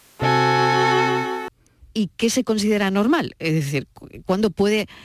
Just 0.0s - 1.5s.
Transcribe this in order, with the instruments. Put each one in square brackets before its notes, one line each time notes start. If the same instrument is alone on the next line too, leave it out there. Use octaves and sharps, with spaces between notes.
[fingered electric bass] C3 [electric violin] C4 G#5 [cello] F#4 [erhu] A4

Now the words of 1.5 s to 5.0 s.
y qué se considera normal. Es decir, cuándo puede